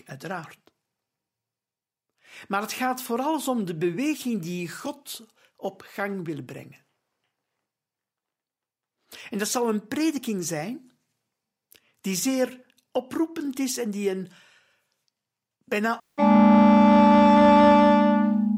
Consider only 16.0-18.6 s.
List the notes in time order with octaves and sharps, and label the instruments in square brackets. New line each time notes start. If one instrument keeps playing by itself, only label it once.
[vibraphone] G#3 A#3 [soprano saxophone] D4